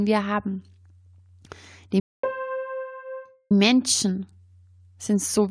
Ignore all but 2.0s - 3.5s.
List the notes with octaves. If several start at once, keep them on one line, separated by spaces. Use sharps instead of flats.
C5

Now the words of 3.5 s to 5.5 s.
Menschen sind so